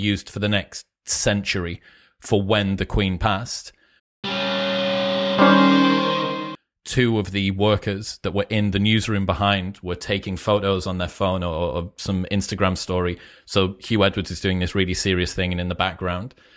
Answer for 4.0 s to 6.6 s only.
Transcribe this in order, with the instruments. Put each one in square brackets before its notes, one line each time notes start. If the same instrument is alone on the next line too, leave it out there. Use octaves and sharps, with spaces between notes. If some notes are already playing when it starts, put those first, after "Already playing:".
[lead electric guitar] G3 C#4
[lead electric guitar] D#3 [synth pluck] G3 C#4 [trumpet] C5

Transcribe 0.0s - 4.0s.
used for the next century for when the Queen passed.